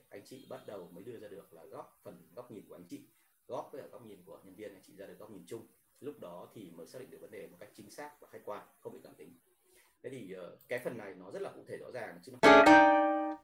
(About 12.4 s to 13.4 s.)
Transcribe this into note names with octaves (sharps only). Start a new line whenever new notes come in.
A3 C#4 D4 G#4
D#4 D5 G5